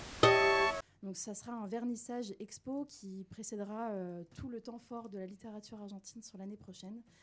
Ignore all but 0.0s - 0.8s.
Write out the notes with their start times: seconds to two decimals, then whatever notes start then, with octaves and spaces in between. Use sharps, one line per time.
0.23 G4 C#5 D#5 E5 A5 C#6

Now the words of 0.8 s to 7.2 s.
Donc ça sera un vernissage expo qui précédera euh, tout le temps fort de la littérature argentine sur l'année prochaine.